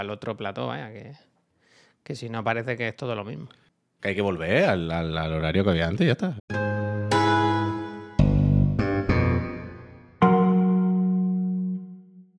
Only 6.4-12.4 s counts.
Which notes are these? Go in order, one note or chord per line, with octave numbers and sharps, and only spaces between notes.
G#2 C5 G#5
E4 G#4 B4 C#6
G1
G2
F2 B2
F#3 A#4 F#5 C6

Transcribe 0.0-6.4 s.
al otro plató, vaya, que, que si no parece que es todo lo mismo. Que hay que volver al, al- al horario que había antes, ya está,